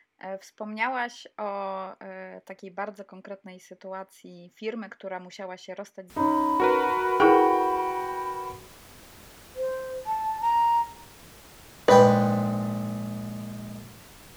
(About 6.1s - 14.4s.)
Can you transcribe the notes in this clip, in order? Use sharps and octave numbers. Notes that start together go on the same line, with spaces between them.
C#4 D#4 B5
F#4 A#4 B4
E4 F#4 G#4 A#4 B4 G5
C5
A5
A#5
A#1 G#2 B4 G5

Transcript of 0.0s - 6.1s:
E, wspomniałaś o e, takiej bardzo konkretnej sytuacji firmy, która musiała się rozstać